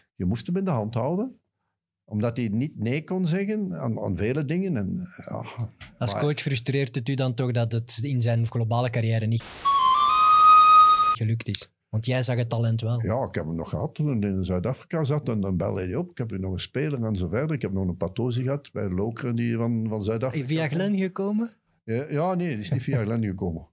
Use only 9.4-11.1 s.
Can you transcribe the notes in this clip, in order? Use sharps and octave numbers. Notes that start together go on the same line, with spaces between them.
C#6
C6
D6
D#6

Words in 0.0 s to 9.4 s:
je moest hem in de hand houden. Omdat hij niet nee kon zeggen aan, aan vele dingen. En, ja, Als maar- coach frustreert het u dan toch dat het in zijn globale carrière niet